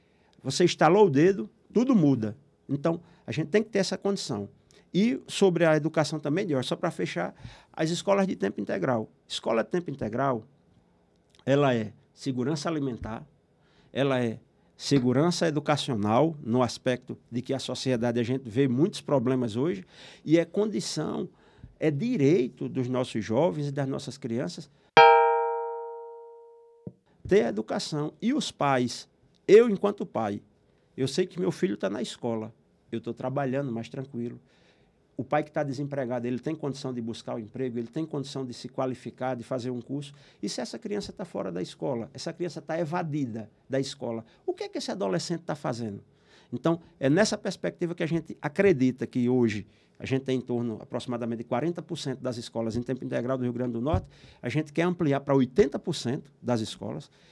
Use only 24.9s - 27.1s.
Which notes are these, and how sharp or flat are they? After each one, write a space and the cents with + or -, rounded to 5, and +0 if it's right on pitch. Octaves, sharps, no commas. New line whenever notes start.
A#4 +0 E5 -25 G5 +35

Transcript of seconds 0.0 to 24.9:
você instalou o dedo, tudo muda. Então, a gente tem que ter essa condição. E sobre a educação também, só para fechar, as escolas de tempo integral. Escola de tempo integral, ela é segurança alimentar, ela é segurança educacional, no aspecto de que a sociedade a gente vê muitos problemas hoje, e é condição, é direito dos nossos jovens e das nossas crianças